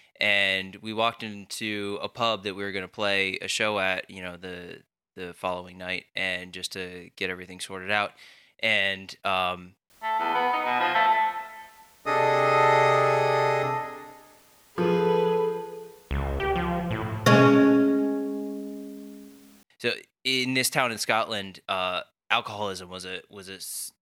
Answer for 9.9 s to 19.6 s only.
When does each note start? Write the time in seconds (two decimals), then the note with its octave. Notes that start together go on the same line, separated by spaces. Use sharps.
10.03 A3
10.19 E2
10.35 B3
10.53 D#4
10.65 B2
10.80 F3
10.95 A3
12.06 C3 D4 G#4 A4 D#5 D#6
14.78 F3 G#4 A4 B4
16.11 C#2
16.40 G4
16.56 F3
16.91 A2
17.26 G#3 C#4